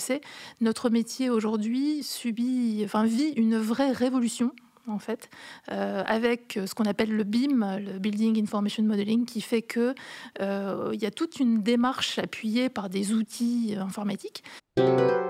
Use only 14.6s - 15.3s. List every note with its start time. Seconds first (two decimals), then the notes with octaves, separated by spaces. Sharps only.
14.77 C3 F#3 C4 G4
14.87 A4
14.98 B4
15.08 C5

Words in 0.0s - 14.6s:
c'est. Notre métier aujourd'hui subit, enfin, vit une vraie révolution en fait, euh, avec ce qu'on appelle le BIM, le Building Information Modeling, qui fait que euh, il y a toute une démarche appuyée par des outils informatiques